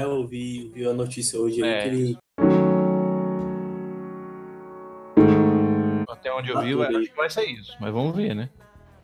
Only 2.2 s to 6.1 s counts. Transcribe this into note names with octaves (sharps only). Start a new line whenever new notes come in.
D#3 F#3 A3 C#4
G#2 D#3 A3